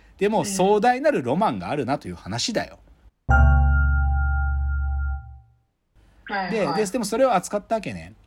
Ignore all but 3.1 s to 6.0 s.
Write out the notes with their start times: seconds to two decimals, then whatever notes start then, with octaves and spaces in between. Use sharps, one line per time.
3.29 C#2 A#2 G5 F6